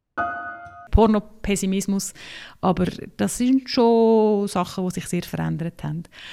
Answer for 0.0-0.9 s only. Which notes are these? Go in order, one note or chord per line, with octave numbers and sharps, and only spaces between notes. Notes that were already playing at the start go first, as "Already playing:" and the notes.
F5 D#6 F#6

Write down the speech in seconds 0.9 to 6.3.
Pornopessimismus. Aber das sind schon Sachen, die sich sehr verändert haben.